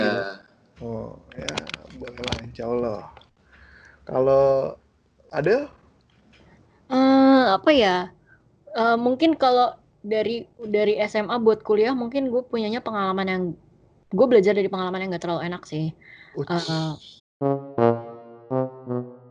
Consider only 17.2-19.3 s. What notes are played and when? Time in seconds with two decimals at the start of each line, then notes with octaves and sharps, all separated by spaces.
17.42 C#3
17.78 A#2
18.51 C3
18.87 B2